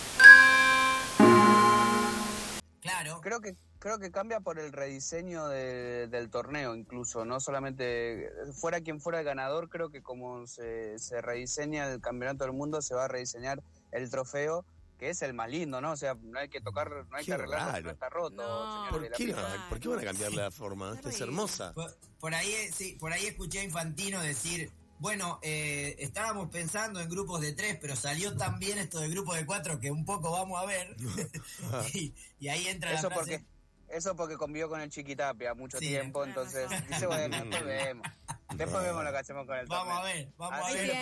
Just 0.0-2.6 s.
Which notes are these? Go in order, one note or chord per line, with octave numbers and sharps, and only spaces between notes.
C4 G6 G#6
A#2 G#3 C6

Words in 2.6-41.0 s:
Claro. Creo que creo que cambia por el rediseño de- del torneo incluso, no solamente fuera quien fuera el ganador, creo que como se, se rediseña el campeonato del mundo, se va a rediseñar el trofeo, que es el más lindo, ¿no? O sea, no hay que tocar, no hay Qué que arreglarlo, no está roto. No. señores ¿Por de la qué, no? ¿Por qué van a cambiar la forma? Esta es hermosa. Por, por ahí, sí, por ahí escuché a Infantino decir, bueno, eh, estábamos pensando en grupos de tres, pero salió tan bien esto de grupos de cuatro que un poco vamos a ver. y, y ahí entra Eso la frase. porque eso porque convivió con el Chiquitapia mucho Sí. tiempo, entonces dice, bueno, después vemos. Después vemos lo que hacemos con el Vamos a ver, vamos a Así ver.